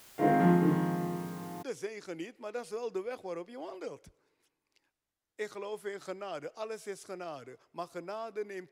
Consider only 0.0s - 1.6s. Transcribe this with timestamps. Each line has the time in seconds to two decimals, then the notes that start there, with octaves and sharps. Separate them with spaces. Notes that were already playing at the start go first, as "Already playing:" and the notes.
0.18 D#3 G#3 C4 F4 A#4 F5
0.40 F3
0.62 D#3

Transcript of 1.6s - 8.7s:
de zegen niet, maar dat is wel de weg waarop je wandelt. Ik geloof in genade. Alles is genade. Maar genade neemt